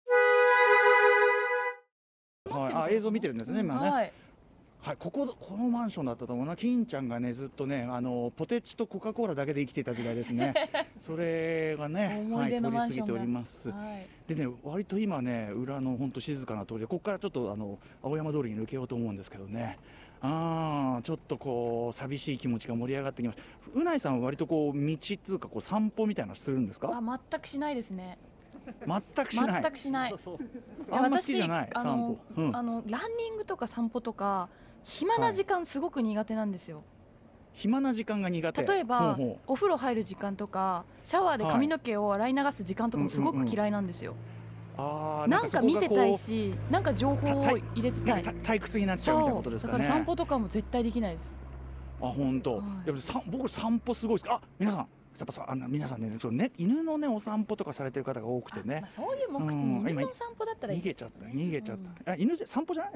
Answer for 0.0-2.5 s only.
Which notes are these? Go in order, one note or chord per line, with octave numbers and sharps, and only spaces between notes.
G#4 B4